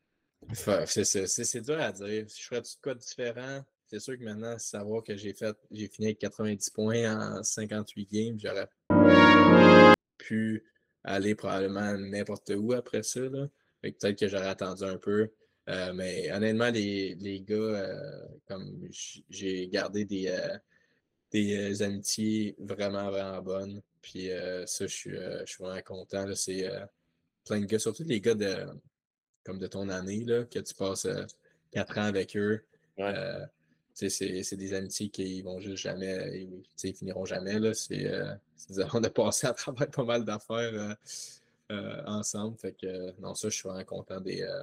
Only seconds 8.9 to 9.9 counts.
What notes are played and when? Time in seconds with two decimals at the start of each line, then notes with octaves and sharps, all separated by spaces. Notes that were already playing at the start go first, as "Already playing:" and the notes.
Already playing: G2 F3 A#3 D#4
9.01 A#4 C#5
9.47 G2 F3 A#3 D#4 G#4 C5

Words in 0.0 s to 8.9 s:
c'est dur à dire. Si je ferais tout quoi de différent, c'est sûr que maintenant, savoir que j'ai fait, j'ai fini avec 90 points en 58 games, j'aurais